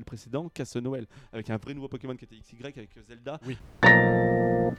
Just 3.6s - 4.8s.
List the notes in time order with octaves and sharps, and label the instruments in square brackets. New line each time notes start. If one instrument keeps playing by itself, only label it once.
[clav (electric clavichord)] B1 A#5 [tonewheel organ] F3 A#3 [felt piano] A6 A#6